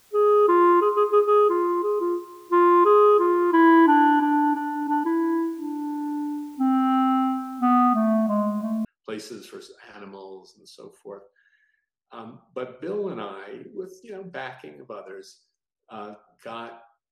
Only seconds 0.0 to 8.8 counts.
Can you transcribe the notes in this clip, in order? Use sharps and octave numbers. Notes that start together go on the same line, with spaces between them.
G#4
F4
G#4
G#4
G#4
G#4
F4
G#4
F4
F4
G#4
F4
E4
D4
D4
D4
D4
E4
D4
C4
B3
A3
G#3
A3